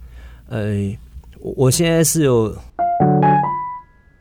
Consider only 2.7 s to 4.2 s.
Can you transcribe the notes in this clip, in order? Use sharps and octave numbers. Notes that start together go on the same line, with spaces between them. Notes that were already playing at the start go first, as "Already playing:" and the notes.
F5
D3 F#3 F#5
G#5
B5